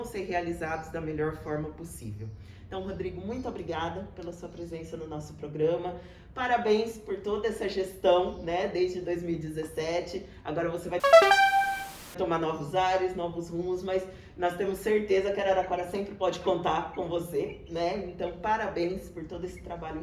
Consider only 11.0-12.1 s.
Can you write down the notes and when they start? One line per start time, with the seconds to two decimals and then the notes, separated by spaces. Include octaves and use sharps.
11.04 C#5
11.13 E5
11.22 G4
11.31 G5